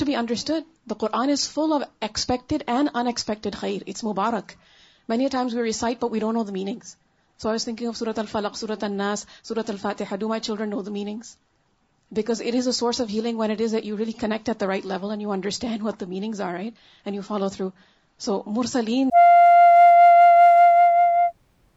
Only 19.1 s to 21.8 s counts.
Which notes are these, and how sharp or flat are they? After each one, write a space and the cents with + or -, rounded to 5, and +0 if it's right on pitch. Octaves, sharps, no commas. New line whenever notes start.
F5 -10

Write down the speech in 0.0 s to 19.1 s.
to be understand the Quran is full of expected and unexpected خیر it's Mubarak many times we recite time we know no the meanings so آرز thinking of سورت الفلق سورت الناس سورت do my children know the meanings because it is source of healing